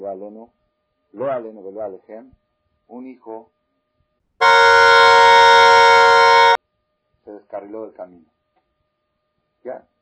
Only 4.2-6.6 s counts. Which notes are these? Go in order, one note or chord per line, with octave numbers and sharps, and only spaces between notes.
A#4 C#5 F#5 C6 C#6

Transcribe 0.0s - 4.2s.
lo alenu, lo aleno, lo alejem, un hijo